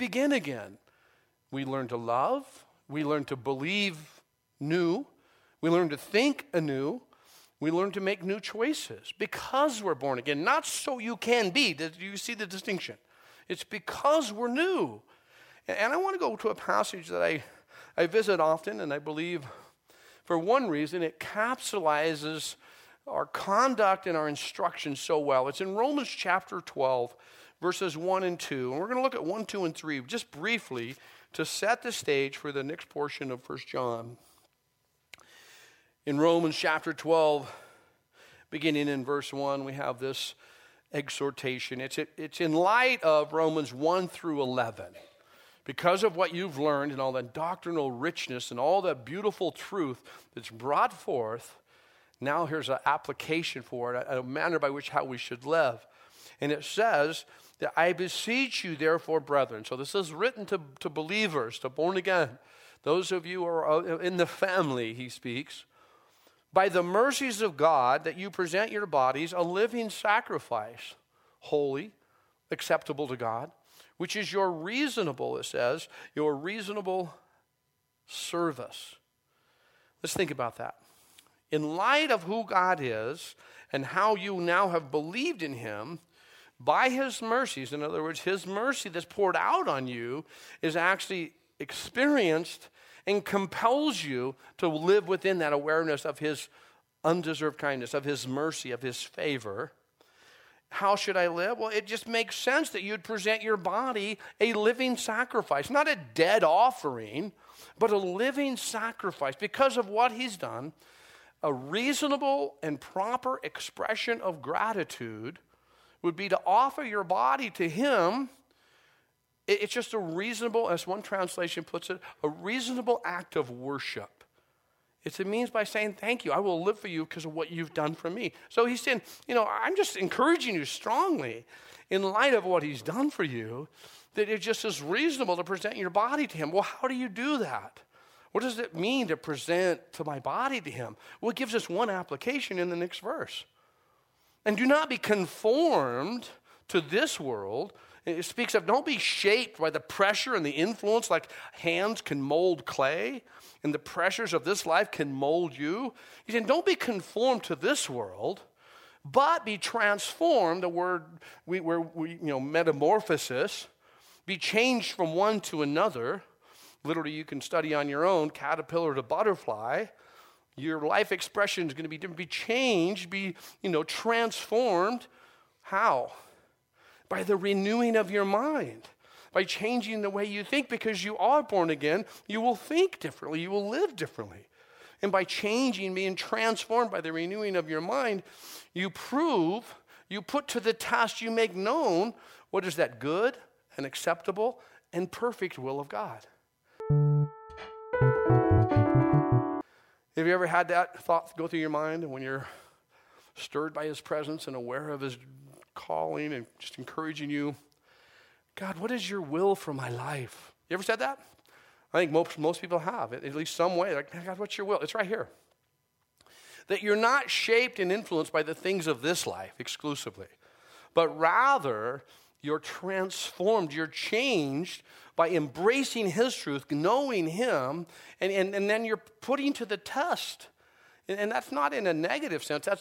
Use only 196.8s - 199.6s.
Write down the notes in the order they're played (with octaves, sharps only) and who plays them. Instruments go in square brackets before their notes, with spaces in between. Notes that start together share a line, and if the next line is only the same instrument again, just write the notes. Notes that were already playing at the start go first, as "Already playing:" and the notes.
Already playing: [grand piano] A4
[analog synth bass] D3
[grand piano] B4
[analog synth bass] C3 [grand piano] A4
[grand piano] A4
E4
[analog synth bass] B2 [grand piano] F#4
[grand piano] E4
[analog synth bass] G2
[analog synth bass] A2 [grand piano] F#4
[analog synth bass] A2 [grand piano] D4
[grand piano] E4
[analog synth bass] C3
[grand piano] E4
F#4
[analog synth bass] D3 [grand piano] E4
[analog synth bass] B2